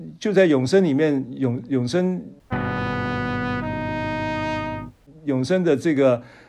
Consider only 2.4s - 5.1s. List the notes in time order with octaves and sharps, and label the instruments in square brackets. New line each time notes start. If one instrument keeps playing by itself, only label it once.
[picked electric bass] G#1 G2 B2 [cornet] B3
[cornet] D#4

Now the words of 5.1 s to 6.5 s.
永生的这个。